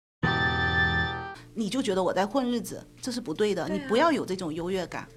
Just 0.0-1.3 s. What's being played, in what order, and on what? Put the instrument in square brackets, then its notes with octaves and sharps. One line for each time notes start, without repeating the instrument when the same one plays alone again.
[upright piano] E1 [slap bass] E2 G#2 C#3 [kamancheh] G4 [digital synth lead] A6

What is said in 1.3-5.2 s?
你就觉得我在混日子，这是不对的。你不要有这种优越感。